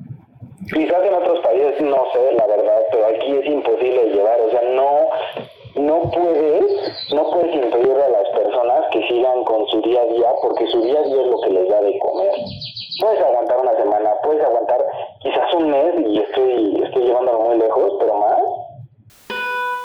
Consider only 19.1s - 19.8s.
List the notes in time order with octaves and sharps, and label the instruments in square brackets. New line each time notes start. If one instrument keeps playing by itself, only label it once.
[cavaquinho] B4